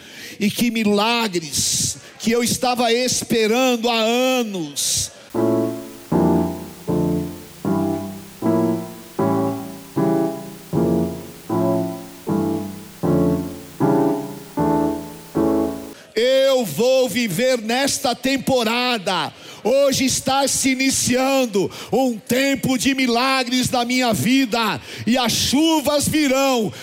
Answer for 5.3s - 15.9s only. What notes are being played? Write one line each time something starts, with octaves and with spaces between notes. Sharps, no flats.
A#2 A3 C#4 E4
F2 E3 G3 A#3 D4
F2 D3 A3
G2 E3 G3
A2 F3 A#3 E4
A2 E3 G3 C#4 E4
C#3 E3 G3
F2 C#3 E3 A#3
A2 F3 C#4 E4
G2 E3 A3
F2 D3 A3 C#4
C#3 E3 G3 D4
E2 E3 A3 D4
E2 E3 A3 C#4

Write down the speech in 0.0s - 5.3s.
e que milagres que eu estava esperando há anos,